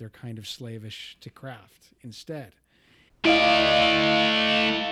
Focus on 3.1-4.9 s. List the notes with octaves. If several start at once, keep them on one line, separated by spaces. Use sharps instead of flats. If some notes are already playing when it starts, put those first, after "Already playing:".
A3 E4 D5 D#5 F5